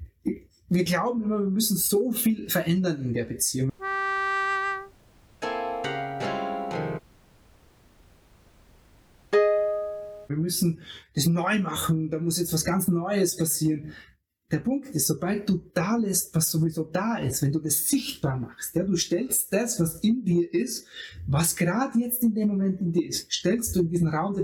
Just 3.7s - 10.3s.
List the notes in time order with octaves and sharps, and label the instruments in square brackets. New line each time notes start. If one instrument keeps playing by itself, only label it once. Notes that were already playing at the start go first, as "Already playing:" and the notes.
[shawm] G4
[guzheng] A#3 C4 E4 A4 G#5
C#3 G4 F5 F#5 A#5 B5
G3 G#3 C4 C#4 E4 F4
F2 C3 D#3
[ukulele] G#4 D#5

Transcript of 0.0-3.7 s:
wir glauben immer, wir müssen so viel verändern in der Beziehung.